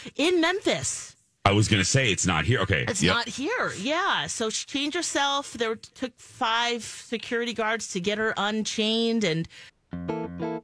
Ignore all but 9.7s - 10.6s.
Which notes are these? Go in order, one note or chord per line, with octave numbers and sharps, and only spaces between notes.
F2
E3 A#3 E4 A4
F2
E3 A#3 E4 A4